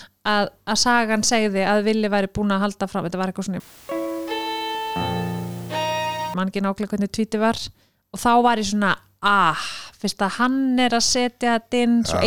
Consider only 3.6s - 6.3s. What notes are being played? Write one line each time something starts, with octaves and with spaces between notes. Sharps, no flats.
E4 C#5
A4
A#1 F2
D#4 A#5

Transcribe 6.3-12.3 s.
ég man ekki nákvæmlega hvernig tweetið var og þá var ég svona ah, fyrst að hann er að setja þetta inn, svo Já.